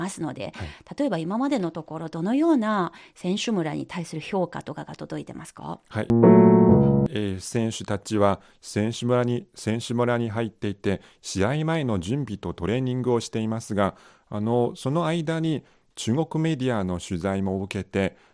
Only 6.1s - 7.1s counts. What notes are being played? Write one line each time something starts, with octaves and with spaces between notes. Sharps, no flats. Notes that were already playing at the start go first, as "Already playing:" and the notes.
Already playing: A#2
F#3 A3
C#2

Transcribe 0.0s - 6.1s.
ますので、はいはい、例えば今までのところ、どのような選手村に対する評価とかが届いてますか、はい。